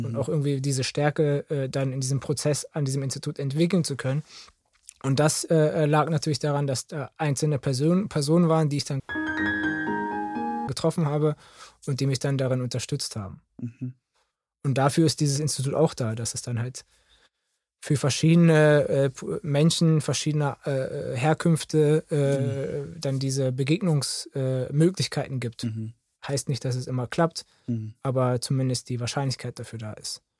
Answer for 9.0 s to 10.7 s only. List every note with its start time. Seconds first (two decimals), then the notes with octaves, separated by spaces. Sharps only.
9.09 G#6
9.15 D#4
9.27 G6
9.37 G#2 A#6
9.46 G#6
9.63 D#3 G6
9.87 G#3 A#5
10.11 D#4 G#5
10.35 A#3 G#5